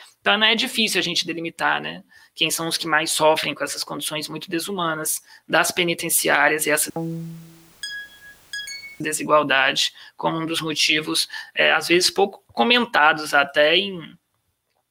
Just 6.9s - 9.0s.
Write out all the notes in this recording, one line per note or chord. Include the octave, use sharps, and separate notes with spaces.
E3
G#6
G#6
C#7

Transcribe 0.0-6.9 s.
Então não é difícil a gente delimitar, né? Quem são os que mais sofrem com essas condições muito desumanas das penitenciárias e essa